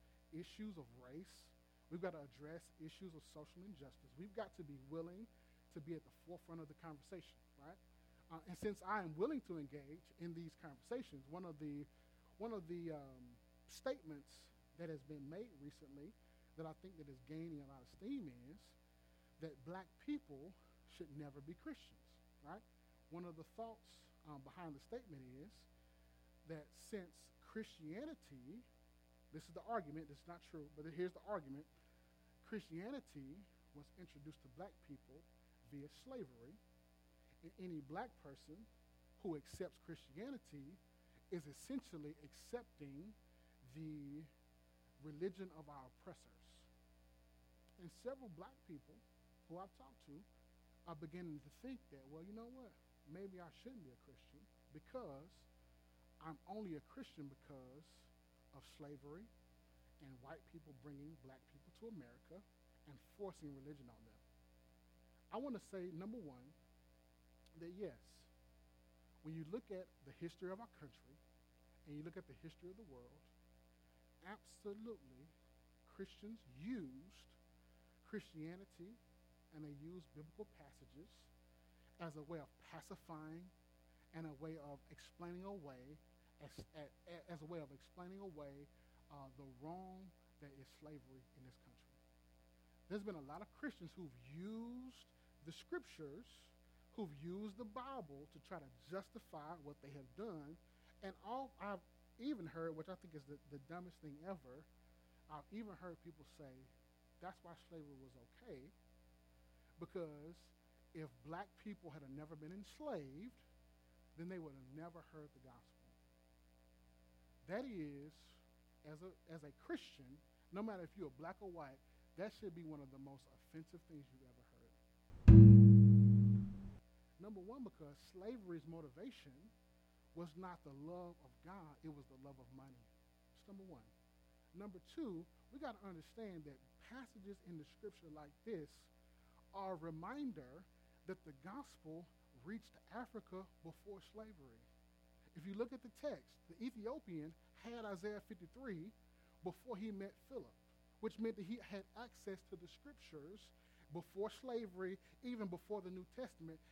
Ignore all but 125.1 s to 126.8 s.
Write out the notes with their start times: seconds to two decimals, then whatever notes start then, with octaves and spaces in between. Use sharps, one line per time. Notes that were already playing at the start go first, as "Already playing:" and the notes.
125.28 A2 G3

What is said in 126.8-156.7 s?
Number one, because slavery's motivation was not the love of God, it was the love of money. That's number one. Number two, we got to understand that passages in the scripture like this are a reminder that the gospel reached Africa before slavery. If you look at the text, the Ethiopian had Isaiah 53 before he met Philip, which meant that he had access to the scriptures before slavery, even before the New Testament.